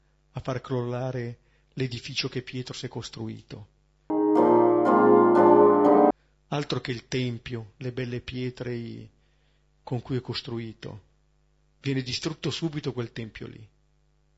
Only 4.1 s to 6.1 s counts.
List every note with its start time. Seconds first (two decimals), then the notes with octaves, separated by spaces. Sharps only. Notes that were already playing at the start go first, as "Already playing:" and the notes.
Already playing: D#3 D#4 G#4
4.35 A#2 F3 A#3
4.85 A#2 G#3 C4 F4
5.35 A#2 F3 G#3 D4
5.84 D3 G3 A#3 D#4